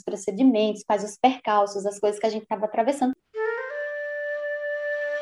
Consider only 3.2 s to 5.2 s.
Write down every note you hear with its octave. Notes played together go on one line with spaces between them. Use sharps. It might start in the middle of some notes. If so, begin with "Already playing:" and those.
A4
A#4
C5
D5